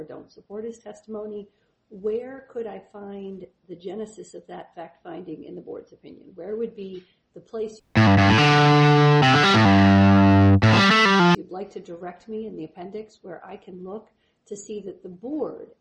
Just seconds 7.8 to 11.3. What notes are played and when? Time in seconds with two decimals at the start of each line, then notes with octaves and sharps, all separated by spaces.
7.97 A2
8.07 G2
8.18 G2
8.28 A2
8.38 D3
9.23 C3
9.34 D3
9.43 G3
9.54 A2
9.65 G2
10.63 A2
10.72 F3
10.77 G3
10.91 A3
11.05 G3
11.19 F3